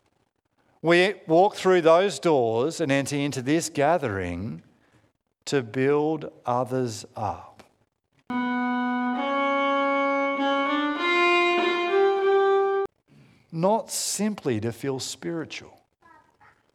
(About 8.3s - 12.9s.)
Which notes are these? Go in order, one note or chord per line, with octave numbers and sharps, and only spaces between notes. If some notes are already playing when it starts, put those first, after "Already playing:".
Already playing: B3
C#4
C#4
D4
F4
F4
G4
G4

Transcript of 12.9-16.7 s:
not simply to feel spiritual.